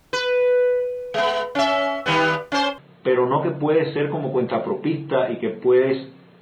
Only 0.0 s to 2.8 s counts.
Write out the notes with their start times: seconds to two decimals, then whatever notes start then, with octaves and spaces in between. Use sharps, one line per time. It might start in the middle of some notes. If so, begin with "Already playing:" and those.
0.13 B4
1.14 G#3 B3
1.55 C#4 E5
2.06 D#3 G3 B3
2.52 C#4 C5